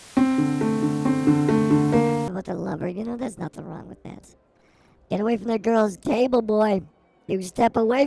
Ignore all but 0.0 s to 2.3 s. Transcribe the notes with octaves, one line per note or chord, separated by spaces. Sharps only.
C4
D3
A3
D3
C4
D3
A3
D3
A#3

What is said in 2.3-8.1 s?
about their lover. You know, there's nothing wrong with that. Get away from that girl's table, boy. You step away